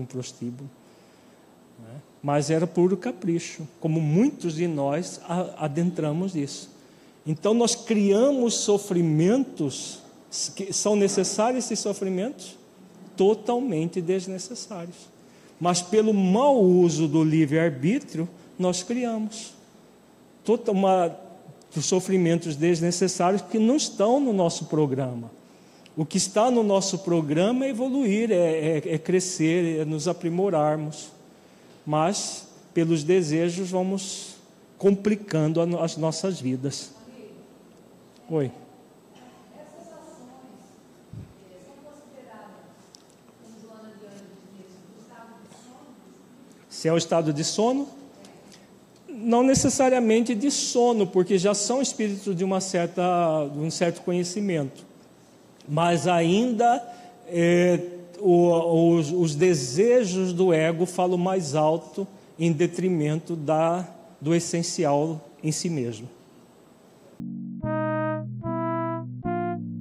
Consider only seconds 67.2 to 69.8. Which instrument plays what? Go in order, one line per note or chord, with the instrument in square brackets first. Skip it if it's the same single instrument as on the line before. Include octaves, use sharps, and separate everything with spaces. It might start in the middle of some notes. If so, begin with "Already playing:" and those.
Already playing: [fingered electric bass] C#3 F#3 A#3 D4
[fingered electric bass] B2 G#3 B3 [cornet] D#4
[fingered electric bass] B2 G3 B3 [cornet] E4
[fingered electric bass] A2 F3 A#3 D4 [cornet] F4